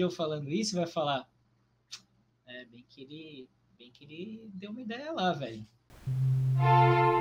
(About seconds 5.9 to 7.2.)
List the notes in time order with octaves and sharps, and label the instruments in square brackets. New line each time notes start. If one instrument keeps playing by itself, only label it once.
[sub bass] C3
[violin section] F4 A4